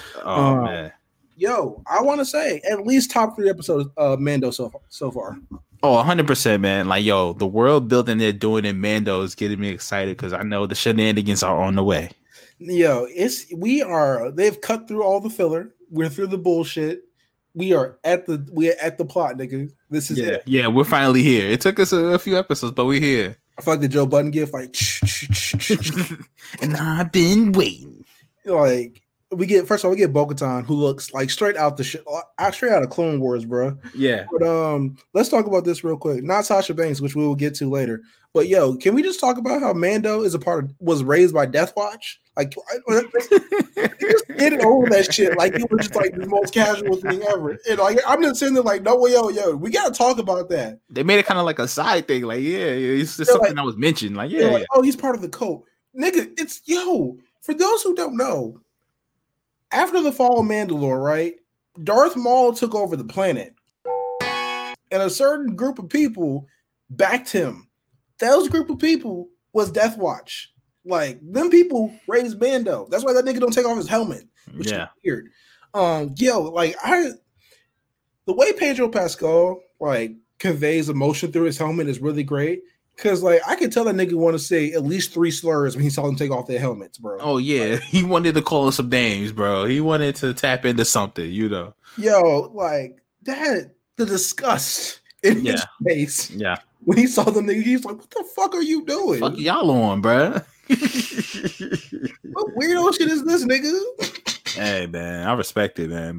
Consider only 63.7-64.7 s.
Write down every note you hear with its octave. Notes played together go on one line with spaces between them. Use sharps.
B4 G5 A5
B3 F#4 G#5